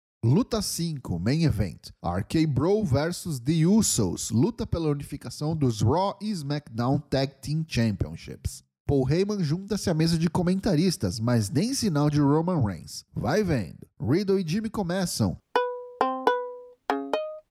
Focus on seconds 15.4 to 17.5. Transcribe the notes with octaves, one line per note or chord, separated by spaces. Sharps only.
B4
C4
B4
C#3
D#5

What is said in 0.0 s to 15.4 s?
Luta 5, Main Event. RK Bro vs The Usos. Luta pela unificação dos Raw e SmackDown Tag Team Championships. Paul Heyman junta-se à mesa de comentaristas, mas nem sinal de Roman Reigns. Vai vendo. Riddle e Jimmy começam